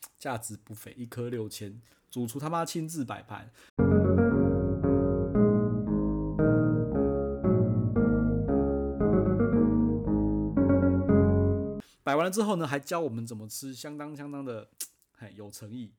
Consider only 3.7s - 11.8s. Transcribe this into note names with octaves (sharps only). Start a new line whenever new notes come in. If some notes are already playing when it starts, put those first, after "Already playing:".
F#1 F#2 C#3 A#3
G#3
F#3
A#3
G#1 F#2 C#3
G#1 F#2 C#3
A#1 G#2 G#3
G#1 G#2
A#1 G#2 D#3
C#2 C#3
A#1 G#2 F#3
G#1 G#2 A#3
C#2 C#3
G#1 G#2 G#3
F#3
F#3
A#3
G#1 G#2 A#3
G#1 G#2
F#1 F#2 C#3 C#4
C#4
C#4
F#1 F#2 C#3 G#3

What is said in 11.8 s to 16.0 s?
摆完了之后呢，还教我们怎么吃，相当相当的，嘿，有诚意。